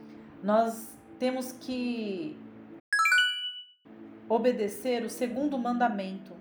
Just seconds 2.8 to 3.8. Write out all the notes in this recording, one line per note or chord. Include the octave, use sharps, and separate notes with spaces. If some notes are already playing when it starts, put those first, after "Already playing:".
G#6
E6
D7
F#6
F#7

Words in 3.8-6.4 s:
obedecer o segundo mandamento.